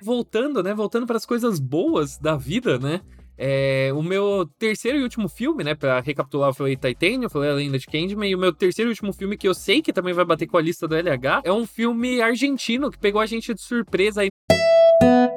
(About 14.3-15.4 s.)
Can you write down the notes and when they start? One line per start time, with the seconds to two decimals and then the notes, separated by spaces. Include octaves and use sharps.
14.50 E5
15.01 B3